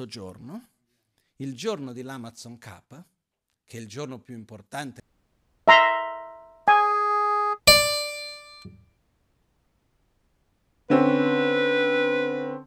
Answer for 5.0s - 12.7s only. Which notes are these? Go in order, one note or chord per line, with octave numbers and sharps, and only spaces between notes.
E5 A#5 C6
G#4 G#5
D5
D3 C4 C#4 B4